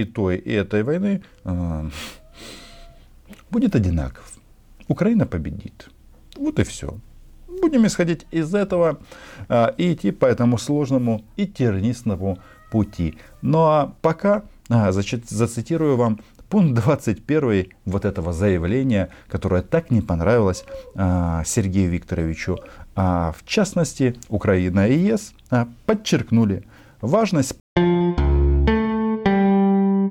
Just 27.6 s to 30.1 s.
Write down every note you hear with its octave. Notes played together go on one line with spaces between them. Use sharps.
F3
C#2
A3
G3